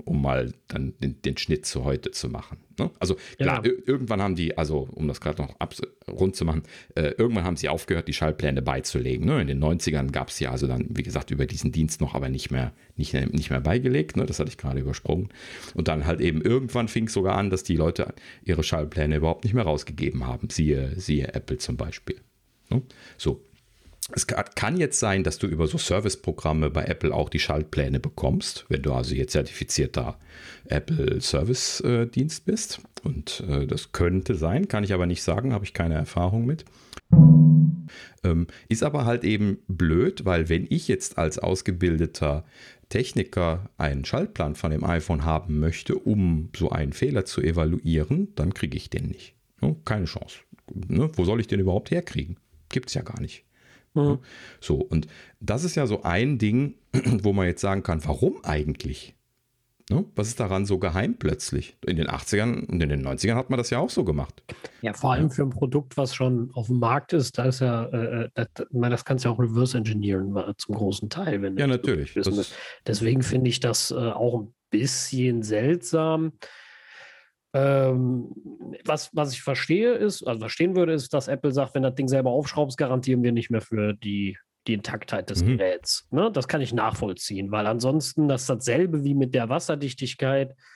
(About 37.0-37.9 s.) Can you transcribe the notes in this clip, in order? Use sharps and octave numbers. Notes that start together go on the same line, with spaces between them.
D#3 F3 B3